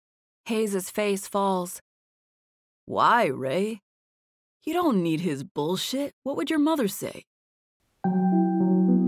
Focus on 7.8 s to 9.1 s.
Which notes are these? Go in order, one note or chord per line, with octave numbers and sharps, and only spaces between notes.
F#3 G5
E4
F#3
B3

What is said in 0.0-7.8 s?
Hayes's face falls. Why, Ray? You don't need his bullshit. What would your mother say?